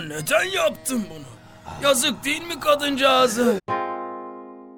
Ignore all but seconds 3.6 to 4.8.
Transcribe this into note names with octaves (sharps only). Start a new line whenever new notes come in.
G#3 C4 F4 A#4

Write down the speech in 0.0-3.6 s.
neden yaptın bunu? Yazık değil mi kadıncağıza?